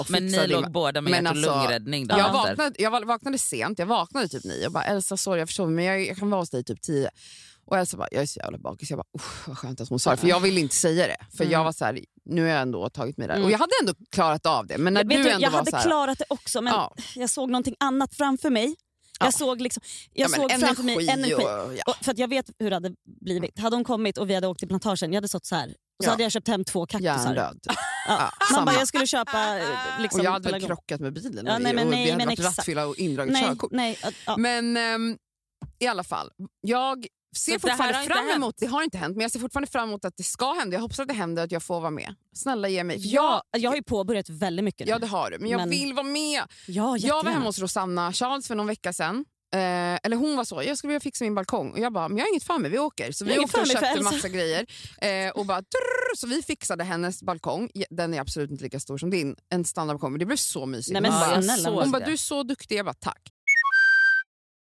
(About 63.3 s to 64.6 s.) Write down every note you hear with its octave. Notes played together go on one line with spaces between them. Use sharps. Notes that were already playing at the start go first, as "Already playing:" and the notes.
C#7
A#6
C#6
G6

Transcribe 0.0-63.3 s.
och Men ni låg båda med hjärt och alltså, lungräddning dagen jag, efter. vaknade, jag vaknade sent, jag vaknade typ nio och bara Elsa sorry jag förstår men jag, jag kan vara hos dig typ tio. Och Elsa bara, jag är så jävla bakis. Jag bara, "Uff, vad skönt att hon sa det. För jag ville inte säga det. För Mm. jag var så här, nu har jag ändå tagit mig där. Mm. Och jag hade ändå klarat av det. Men när jag, du du, ändå jag var hade så här, klarat det också men Ja. jag såg någonting annat framför mig. Ja. Jag såg, liksom, jag ja, såg framför mig energi. Och, ja. Och, för att jag vet hur det hade blivit. Hade hon kommit och vi hade åkt till plantagen, jag hade stått så här. Och så hade jag köpt hem två kaktusar. Hjärndöd. Ja. Man bara, jag skulle köpa eh, liksom, och jag hade väl krockat med bilen och, nej, men och nej, vi hade varit rattfylla och indraget körkort. Men ehm, i alla fall, jag ser Så fortfarande fram emot, det har inte hänt, men jag ser fortfarande fram emot att det ska hända. Jag hoppas att det händer att jag får vara med. Snälla ge mig. Ja, jag har ju påbörjat väldigt mycket nu. Ja det har du, men jag Men- vill vara med. ja, Jag var hemma hos Rosanna Charles för någon vecka sedan. Eh, eller hon var så, jag skulle vilja fixa min balkong. Och jag bara, men jag har inget för mig, vi åker. Så Jag vi åkte och köpte Elsa. massa grejer. Eh, och bara, trrr, så vi fixade hennes balkong. Den är absolut inte lika stor som din. En standardbalkong, men det blev så mysigt. Nej, men hon bara, jag såg hon bara, du är så duktig. Jag bara, tack.